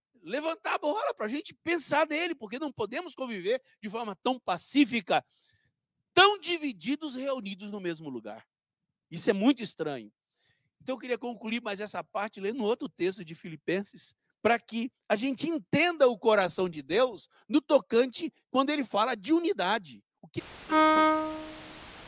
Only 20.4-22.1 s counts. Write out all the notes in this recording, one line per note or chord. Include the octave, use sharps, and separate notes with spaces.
D#4